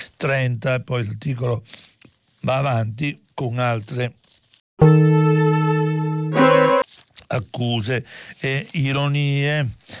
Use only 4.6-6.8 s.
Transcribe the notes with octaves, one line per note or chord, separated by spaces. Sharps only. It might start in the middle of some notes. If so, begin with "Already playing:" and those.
D#3 A4
C4 B4 C#5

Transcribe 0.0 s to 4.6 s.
30, poi l'articolo va avanti con altre